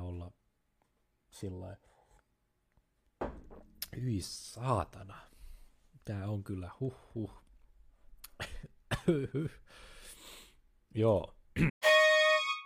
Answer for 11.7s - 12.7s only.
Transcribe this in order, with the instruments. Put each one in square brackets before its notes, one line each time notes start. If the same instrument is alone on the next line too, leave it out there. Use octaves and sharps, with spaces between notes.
[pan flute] D#5 [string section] C#6 D#6